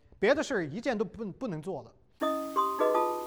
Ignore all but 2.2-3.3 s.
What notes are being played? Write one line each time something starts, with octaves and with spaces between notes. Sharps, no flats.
C#4 E4 D#5 D#6
G4 C6 D#6
D#4 F#4 G#4 B4 D#5
F4 A5 D#6